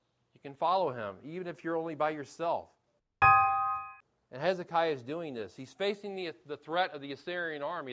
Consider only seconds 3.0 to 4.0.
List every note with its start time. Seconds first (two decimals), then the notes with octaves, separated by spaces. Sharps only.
3.22 G5 C6 D#6 G#6 D#7